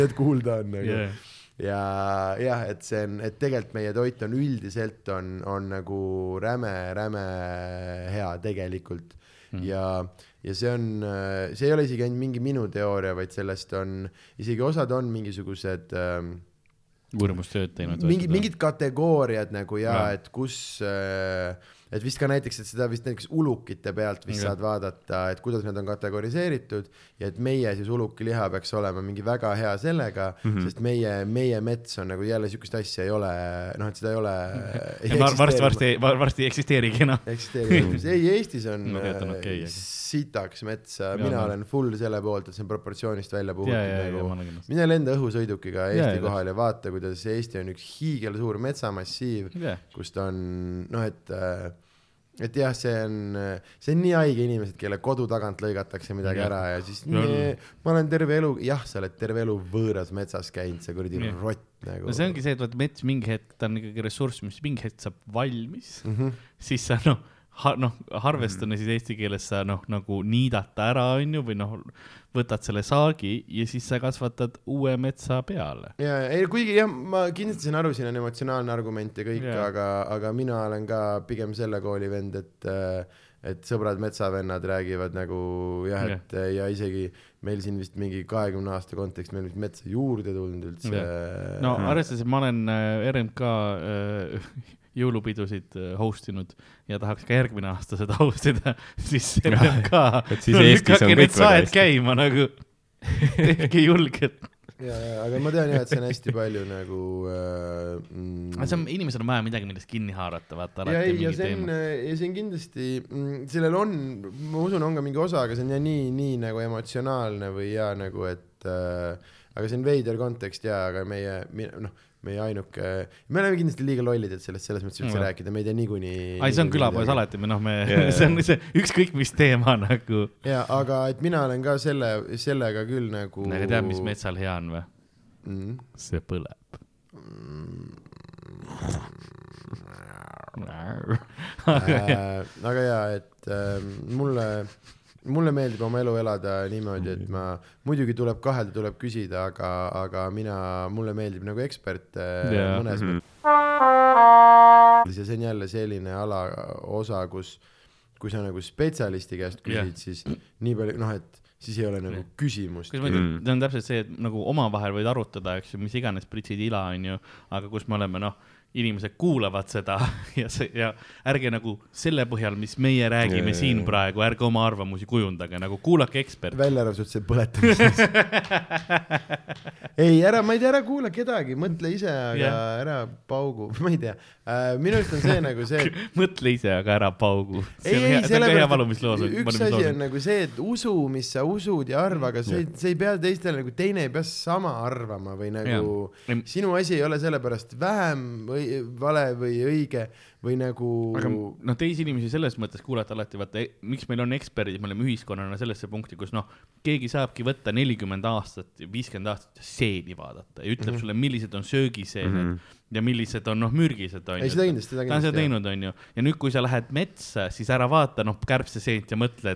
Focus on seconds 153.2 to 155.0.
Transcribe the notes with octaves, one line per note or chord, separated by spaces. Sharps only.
D4
C4
A#3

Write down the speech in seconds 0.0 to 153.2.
nii, et kuulda on nagu jah, ja jah, et see on, et tegelikult meie toit on üldiselt on, on nagu räme, räme hea tegelikult mm. ja, ja see on, see ei ole isegi ainult mingi minu teooria, vaid sellest on isegi osad on mingisugused ähm, uurimustööd teinud. mingi, mingid kategooriad nagu ja, ja. et kus äh, et vist ka näiteks, et seda vist näiteks ulukite pealt vist Jah. saad vaadata, et kuidas need on kategoriseeritud ja et meie siis ulukiliha peaks olema mingi väga hea sellega mm. -hmm. sest meie, meie mets on nagu jälle siukest asja ei ole, noh, et seda ei ole. varsti, varsti, varsti ei eksisteerigi enam. eksisteerib, ei Eestis on Ma tean, äh, okei, aga- sitaks metsa, mina ma- olen full selle poolt, et see on proportsioonist välja ja, puhutud ja, ja nagu mine lenda õhusõidukiga Eesti jaa, kohal ja vaata, kuidas Eesti on üks hiigelsuur metsamassiiv, jah, kus ta on noh, et et jah, see on, see on nii haige inimesed, kelle kodu tagant lõigatakse midagi Jah. ära ja siis Ja- nee, ma olen terve elu, jah, sa oled terve elu võõras metsas käinud, see kuradi rott nagu. no see ongi see, et vaat mets mingi hetk, ta on ikkagi ressurss, mis mingi hetk saab valmis, mm. -hmm. siis sa noh, ha, noh, harvestuna siis eesti keeles sa noh, nagu niidata ära, onju, või noh, võtad selle saagi ja siis sa kasvatad uue metsa peale. ja, ei kuigi jah, ma kindlasti saan aru, siin on emotsionaalne argument ja kõik aga, aga mina olen ka pigem selle kooli vend, et et sõbrad metsavennad räägivad nagu jah, et yeah. ja isegi meil siin vist mingi kahekümne aasta kontekst meil vist metsa juurde tulnud üldse yeah.. no arvestades, et ma olen äh, RMK äh, jõulupidusid äh, host inud ja tahaks ka järgmine aasta seda host ida, siis siis Eestis on kõik need väga saed hästi. käima nagu, tehke julgelt. ja, ja, aga ma tean jah, et see on hästi palju nagu äh, mm, aga see on, inimesel on vaja midagi, millest kinni haarata, vaata ja alati ei, ja mingi see on teema., ja see on kindlasti, sellel on, ma usun, on ka mingi osa, aga see on ja nii, nii nagu emotsionaalne või ja nagu, et äh, aga see on veider kontekst ja, aga meie, noh, meie ainuke, me oleme kindlasti liiga lollid, et sellest selles mõttes üldse Mm. rääkida, me ei tea niikuinii. ai, see on külapoes. alati, me noh, me Jaa. see on see ükskõik mis teema nagu. ja, aga et mina olen ka selle, sellega küll nagu. aga tead, mis metsal hea on või? mm.? see põleb. äh, aga ja, et äh, mulle, mulle meeldib oma elu elada niimoodi, et ma, muidugi tuleb kahelda, tuleb küsida, aga, aga mina, mulle meeldib nagu ekspert äh, Jaa. mõnes Mhm.